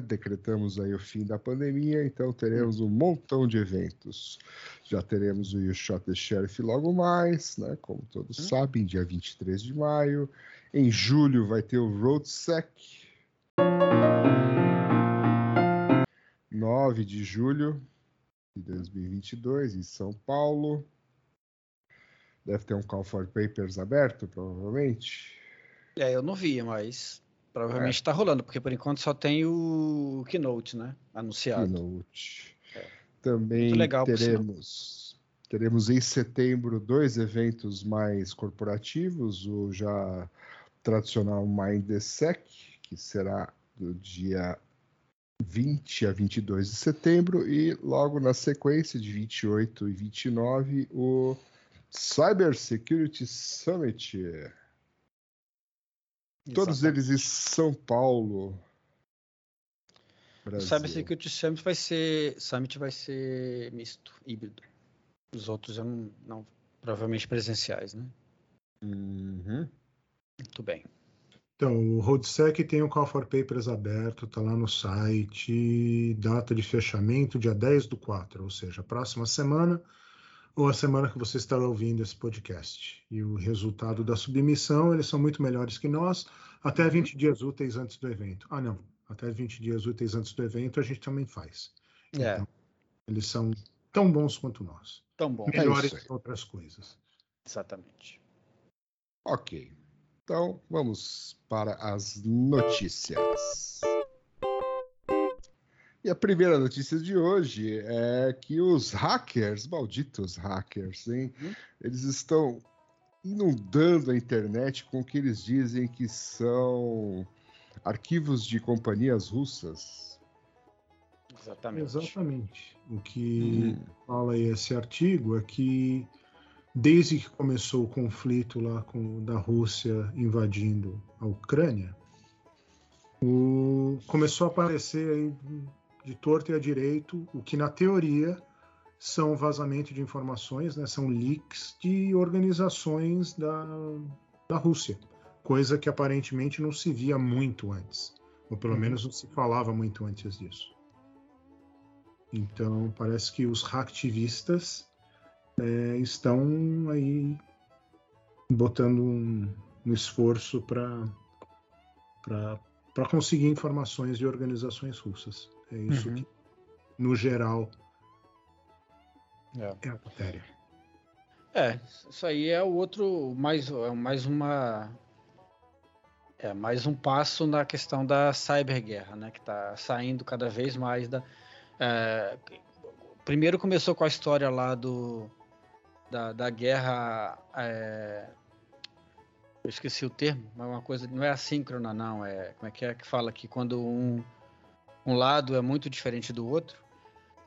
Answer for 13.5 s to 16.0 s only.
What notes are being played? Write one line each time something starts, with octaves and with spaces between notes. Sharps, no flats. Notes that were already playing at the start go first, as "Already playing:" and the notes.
F3 C#5
C#5
A#2
D#5
C3
F3
A#2
A#2
F3 F5
C3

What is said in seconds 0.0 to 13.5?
Decretamos aí o fim da pandemia, então teremos um montão de eventos. Já teremos o You Shot the Sheriff logo mais, né? Como todos sabem, dia 23 de maio. Em julho vai ter o RoadSec,